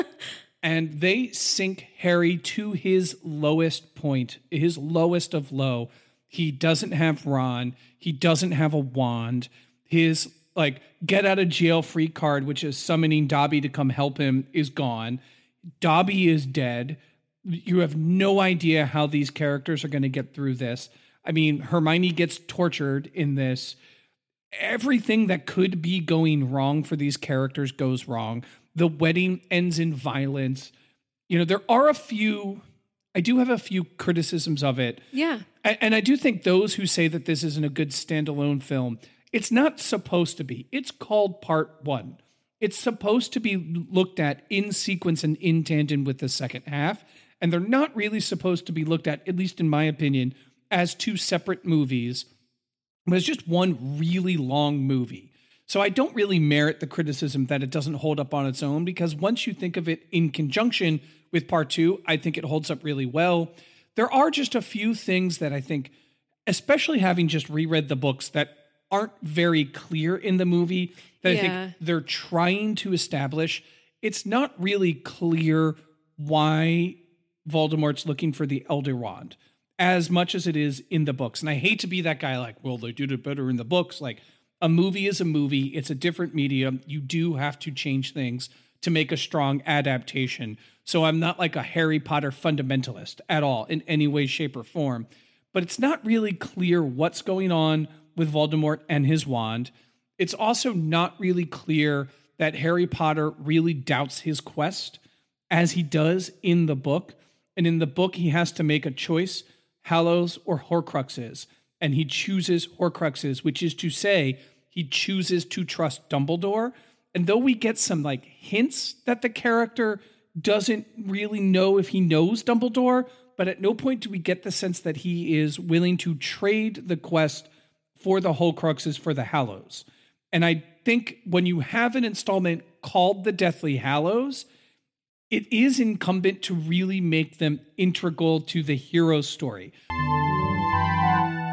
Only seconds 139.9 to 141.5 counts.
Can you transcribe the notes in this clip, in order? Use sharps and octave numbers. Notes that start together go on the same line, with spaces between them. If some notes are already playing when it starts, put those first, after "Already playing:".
Already playing: E2 A5 C6
D3
D3
F#3
G2
E3 A5 C6
F#2 G5 B5
E3 A5 C6
E3 F#5 A5
E3
E3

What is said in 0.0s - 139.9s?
and they sink Harry to his lowest point, his lowest of low. He doesn't have Ron. He doesn't have a wand. His like get out of jail free card, which is summoning Dobby to come help him, is gone. Dobby is dead. You have no idea how these characters are going to get through this. I mean, Hermione gets tortured in this everything that could be going wrong for these characters goes wrong. The wedding ends in violence. You know, there are a few, I do have a few criticisms of it. yeah. And I do think those who say that this isn't a good standalone film, it's not supposed to be. It's called part one. It's supposed to be looked at in sequence and in tandem with the second half. And they're not really supposed to be looked at, at least in my opinion, as two separate movies but it's just one really long movie. So I don't really merit the criticism that it doesn't hold up on its own because once you think of it in conjunction with part two, I think it holds up really well. There are just a few things that I think, especially having just reread the books, that aren't very clear in the movie that I think they're trying to establish. It's not really clear why Voldemort's looking for the Elder Wand as much as it is in the books. And I hate to be that guy like, well, they did it better in the books. Like a movie is a movie, it's a different medium. You do have to change things to make a strong adaptation. So I'm not like a Harry Potter fundamentalist at all in any way, shape, or form. But it's not really clear what's going on with Voldemort and his wand. It's also not really clear that Harry Potter really doubts his quest as he does in the book. And in the book, he has to make a choice Hallows or Horcruxes. And he chooses Horcruxes, which is to say, he chooses to trust Dumbledore. And though we get some like hints that the character doesn't really know if he knows Dumbledore, but at no point do we get the sense that he is willing to trade the quest for the Horcruxes for the Hallows. And I think when you have an installment called The Deathly Hallows, it is incumbent to really make them integral to the hero's story.